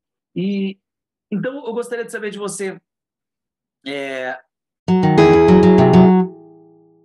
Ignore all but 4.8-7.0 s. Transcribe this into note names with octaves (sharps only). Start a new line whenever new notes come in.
F#3
D#3
E2 E4 G#4
E2
F#3
F#3
C3
F#3